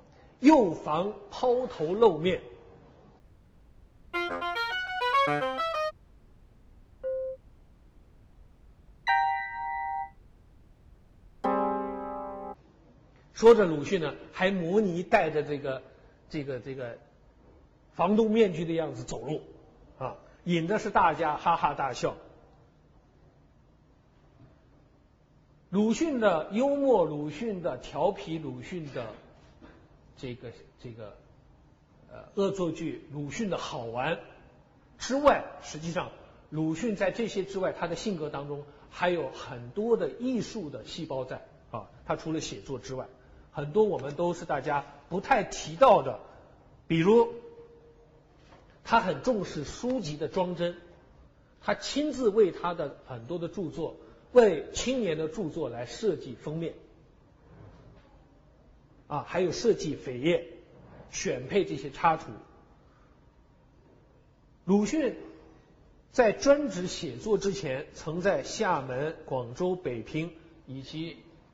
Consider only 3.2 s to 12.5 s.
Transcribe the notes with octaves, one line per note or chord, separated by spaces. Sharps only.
F4
F2
F4
A#4
F#5
F#5
B4
C#5
D3
C4
E5
D#5
C5
G5 A#5 B6
G3 C4 G#4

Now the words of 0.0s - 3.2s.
又防抛头露面。